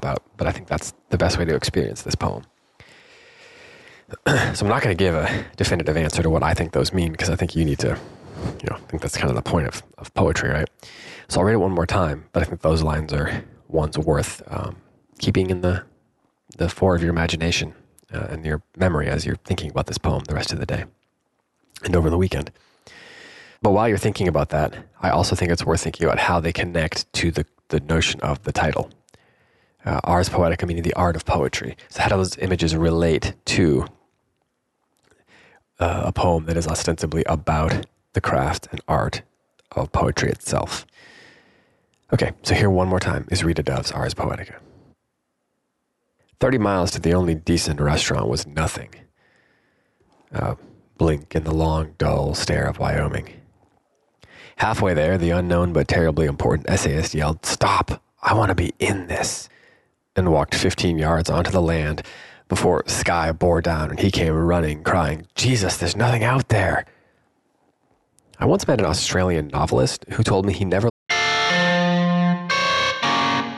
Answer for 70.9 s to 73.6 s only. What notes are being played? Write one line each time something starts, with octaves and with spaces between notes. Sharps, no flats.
A4 F5
F3
C5 C#5
A#3 C#4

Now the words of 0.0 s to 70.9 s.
out, but I think that's the best way to experience this poem. so I'm not going to give a definitive answer to what I think those mean because I think you need to, you know, I think that's kind of the point of, of poetry, right? So I'll read it one more time, but I think those lines are ones worth um, keeping in the the fore of your imagination uh, and your memory as you're thinking about this poem the rest of the day and over the weekend. But while you're thinking about that, I also think it's worth thinking about how they connect to the, the notion of the title. Uh, ars poetica, meaning the art of poetry. So, how do those images relate to uh, a poem that is ostensibly about the craft and art of poetry itself? Okay, so here one more time is Rita Dove's Ars Poetica. 30 miles to the only decent restaurant was nothing. A blink in the long, dull stare of Wyoming. Halfway there, the unknown but terribly important essayist yelled, Stop! I want to be in this! and walked 15 yards onto the land before sky bore down and he came running, crying, Jesus, there's nothing out there! I once met an Australian novelist who told me he never